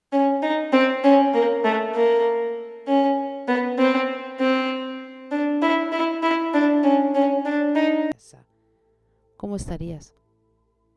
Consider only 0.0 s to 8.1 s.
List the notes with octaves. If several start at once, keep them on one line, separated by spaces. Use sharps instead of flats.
C#4
D#4
C4
C#4
A#3
A3
A#3
C#4
B3
C4
C4
D4
E4
E4
E4
D4
C#4
C#4
D4
D#4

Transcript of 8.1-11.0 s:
así. ¿Cómo estarías?